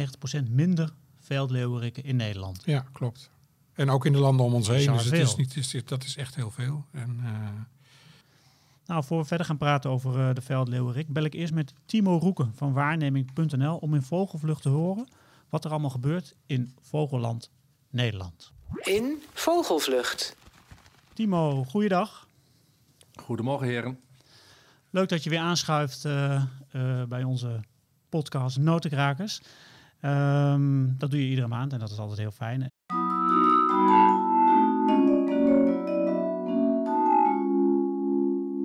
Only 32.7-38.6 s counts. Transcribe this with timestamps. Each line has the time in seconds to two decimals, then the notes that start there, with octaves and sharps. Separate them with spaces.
32.90 F#3 B3 E4 D#6
33.10 E6
33.29 B3 D#4 F#4 D#6
33.44 E6
33.50 D#6
33.69 G3 B3 D#4 F#4 B5
33.88 A5
34.09 B3 E4 A5
34.48 A3 C4 D#4 F#4
34.88 G#3 C#4 F4 D#5
35.08 D5
35.27 F#3 A#3 C#4 F#4 D5
35.47 C#5
35.67 F#3 B3 E4 D5
35.87 D#5
36.06 F#3 B3 D4 F#4 E5
36.46 A#3 C#4 F#4
36.85 B3 D#4 F#4 A5
37.06 G#5
37.25 G#3 C#4 F4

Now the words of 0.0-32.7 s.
minder veldleeuweriken in Nederland. Ja, klopt. En ook in de landen om ons heen. Dus het is niet, is, dat is echt heel veel. En, nou, voor we verder gaan praten over uh, de veldleeuwerik, bel ik eerst met Timo Roeken van waarneming.nl om in vogelvlucht te horen wat er allemaal gebeurt in Vogelland Nederland. In Vogelvlucht. Timo, goeiedag. Goedemorgen heren. Leuk dat je weer aanschuift uh, uh, bij onze podcast Notenkrakers. Um, dat doe je iedere maand en dat is altijd heel fijn.